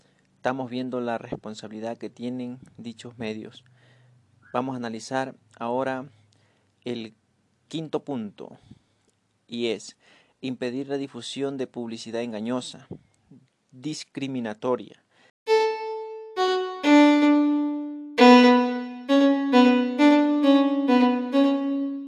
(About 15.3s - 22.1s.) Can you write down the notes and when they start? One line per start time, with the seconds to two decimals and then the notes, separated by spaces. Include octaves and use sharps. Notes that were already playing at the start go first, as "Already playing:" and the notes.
15.48 A4
16.37 F#4
16.83 D4
18.18 B3
19.09 C#4
19.53 B3
19.99 D4
20.43 C#4
20.88 B3
21.33 C#4